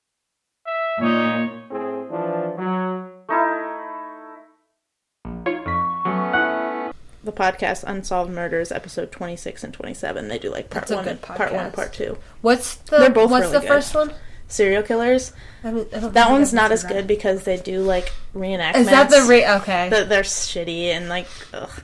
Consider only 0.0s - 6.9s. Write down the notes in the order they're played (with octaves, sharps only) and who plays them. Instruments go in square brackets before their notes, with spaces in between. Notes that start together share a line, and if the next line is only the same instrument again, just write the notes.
[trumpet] E5
[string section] A#2 [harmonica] D#4 [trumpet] C#5
[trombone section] A2 C4 G#4
E3 F3 D4
F#3
[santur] A3 D#4 E4
[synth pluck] A#1
[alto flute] D#4 [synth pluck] F4 C#5
[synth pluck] F2 B6 [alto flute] C#6
[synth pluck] F#3 [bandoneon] A3 B3 C#4
[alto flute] E4 [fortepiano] F#5